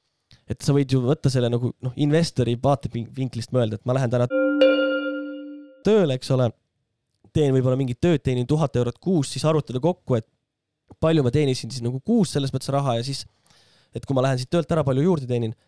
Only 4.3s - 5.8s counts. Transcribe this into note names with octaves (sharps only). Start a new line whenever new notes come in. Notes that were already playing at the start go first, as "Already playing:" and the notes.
Already playing: D4 C5
C5